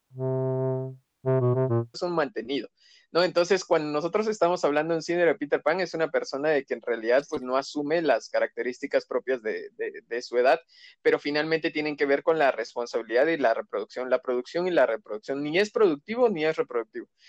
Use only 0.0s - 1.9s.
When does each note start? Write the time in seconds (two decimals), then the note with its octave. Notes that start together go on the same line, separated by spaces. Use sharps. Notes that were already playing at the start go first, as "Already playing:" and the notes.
0.13 C3
1.26 C3
1.41 B2
1.55 C3
1.70 A#2